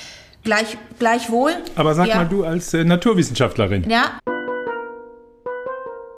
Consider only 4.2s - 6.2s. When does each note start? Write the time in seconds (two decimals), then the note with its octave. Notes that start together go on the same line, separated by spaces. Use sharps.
4.27 B3 D4 F4 B4
4.48 B4
4.67 A#4
5.46 B4
5.66 C5
5.86 A#4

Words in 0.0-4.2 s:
Gleich, gleichwohl. Aber sag ja. mal, du als äh, Naturwissenschaftlerin, ja.